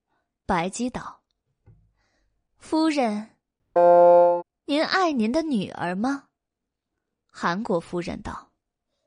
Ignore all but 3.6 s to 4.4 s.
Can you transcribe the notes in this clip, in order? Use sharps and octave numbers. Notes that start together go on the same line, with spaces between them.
F3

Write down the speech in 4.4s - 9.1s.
您爱您的女儿吗？”韩国夫人道。